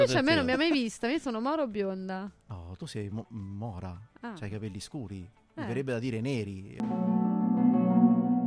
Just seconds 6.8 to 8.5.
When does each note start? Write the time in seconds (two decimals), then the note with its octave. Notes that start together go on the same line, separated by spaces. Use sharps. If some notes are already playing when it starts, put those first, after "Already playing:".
Already playing: B2 A3
6.90 F#3
7.07 A3
7.24 D4
7.40 B2
7.57 B2
7.73 F#3
7.90 A#3
8.07 F#3
8.24 B2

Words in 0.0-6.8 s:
invece a me non mi ha mai vista. Io sono moro o bionda? Oh, tu sei mo- mora, Ah. hai i capelli scuri. Mi Eh. verrebbe da dire neri.